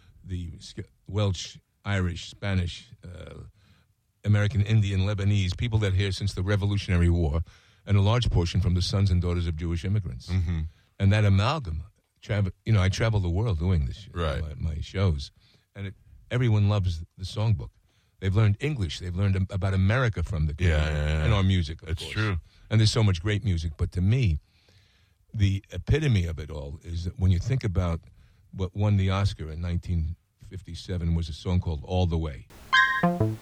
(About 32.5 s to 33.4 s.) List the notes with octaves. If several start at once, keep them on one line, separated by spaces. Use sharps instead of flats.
C6 G6 G#6 A#6
F3
A2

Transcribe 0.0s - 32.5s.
the Welsh, Irish, Spanish, uh, American Indian, Lebanese, people that here since the Revolutionary War, and a large portion from the sons and daughters of Jewish immigrants. Mm-hmm. And that amalgam, travel, you know, I travel the world doing this, Right. my, my shows, and it, everyone loves the songbook. They've learned English. They've learned about America from the Yeah, yeah, yeah. and our music. Of It's course. true. And there's so much great music. But to me, the epitome of it all is that when you think about what won the Oscar in 1957 was a song called All the Way.